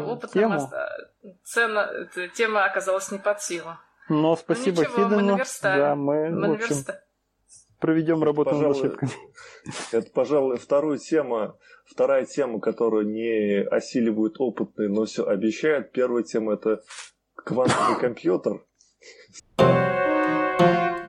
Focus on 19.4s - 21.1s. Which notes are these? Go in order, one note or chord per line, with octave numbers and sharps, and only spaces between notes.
F2 C3 G3 F#4 C5 C#5
D#4
F3 F4